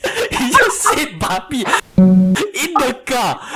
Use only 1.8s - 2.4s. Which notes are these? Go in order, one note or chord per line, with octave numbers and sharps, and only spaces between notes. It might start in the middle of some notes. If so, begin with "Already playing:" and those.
F#3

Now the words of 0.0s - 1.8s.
said babi